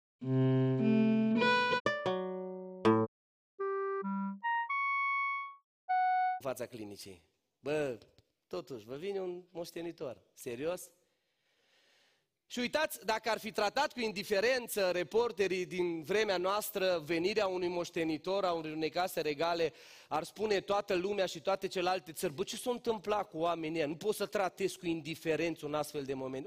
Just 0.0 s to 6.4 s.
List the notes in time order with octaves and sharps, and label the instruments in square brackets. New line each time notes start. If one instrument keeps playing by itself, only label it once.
[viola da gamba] C3
A3
B4
[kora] D5
F#3
A2
[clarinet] G4
G3
A#5
C#6
F#5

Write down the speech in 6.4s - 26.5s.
fața clinicii. Bă, totuși, vă vine un moștenitor. Serios? Și uitați, dacă ar fi tratat cu indiferență reporterii din vremea noastră venirea unui moștenitor, a unei case regale, ar spune toată lumea și toate celelalte țări, bă, ce s-a întâmplat cu oamenii Nu poți să tratezi cu indiferență un astfel de moment.